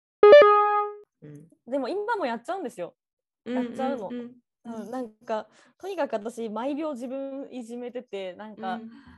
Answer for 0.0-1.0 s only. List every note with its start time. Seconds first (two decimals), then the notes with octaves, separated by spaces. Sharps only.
0.23 G#4
0.32 D5
0.42 G#4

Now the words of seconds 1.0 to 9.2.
うんうでも今もやっちゃうんですよ。やっちゃうのんんんうん、なんかとにかく私毎秒自分いじめててなんか、うん